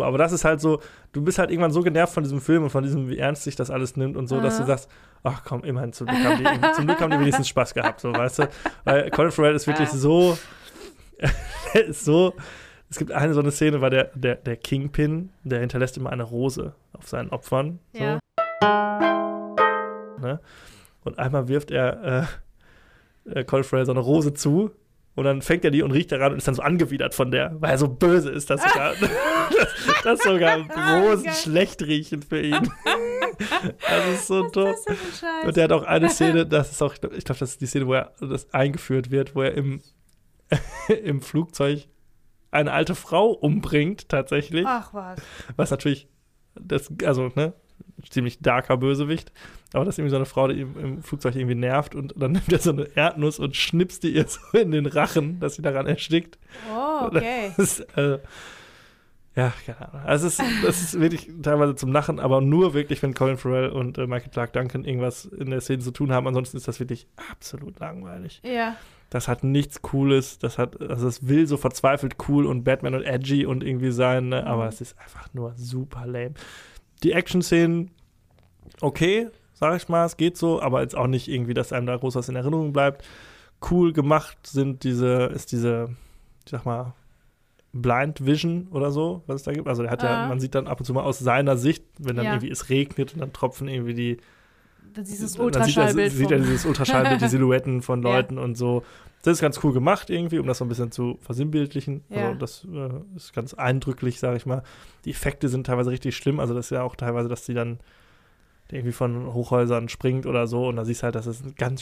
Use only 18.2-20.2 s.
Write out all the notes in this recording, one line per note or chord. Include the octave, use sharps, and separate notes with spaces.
E5
G#3
E4 G5 C6
A4 C5 D#5